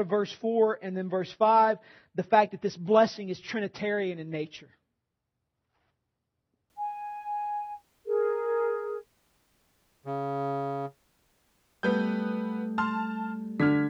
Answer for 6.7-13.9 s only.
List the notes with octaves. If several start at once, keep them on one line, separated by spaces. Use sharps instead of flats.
G#5
G#4 A#4
C#3
G3 A3 B3 B4 G6
A5 C6 F6
D3 F6 G#6 B6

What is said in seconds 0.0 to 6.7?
of verse 4 and then verse 5 the fact that this blessing is Trinitarian in nature.